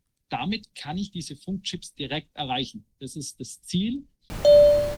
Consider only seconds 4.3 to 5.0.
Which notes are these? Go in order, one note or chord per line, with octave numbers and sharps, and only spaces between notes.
D5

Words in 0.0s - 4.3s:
damit kann ich diese Funkchips direkt erreichen. Das ist das Ziel.